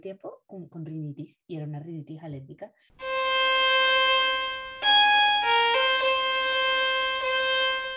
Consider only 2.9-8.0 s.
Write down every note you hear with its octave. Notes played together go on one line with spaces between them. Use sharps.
C5
G#5
A#4
C5
C5
C5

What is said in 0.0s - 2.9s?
tiempo con, con rinitis y era una rinitis alérgica.